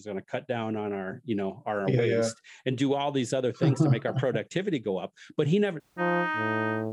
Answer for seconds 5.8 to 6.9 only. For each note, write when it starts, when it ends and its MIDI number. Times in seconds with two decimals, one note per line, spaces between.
5.98 6.22 53
5.98 6.80 63
6.36 6.89 45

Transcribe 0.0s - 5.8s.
going to cut down on our, you know, our yeah, waste yeah. and do all these other things to make our productivity go up." But he never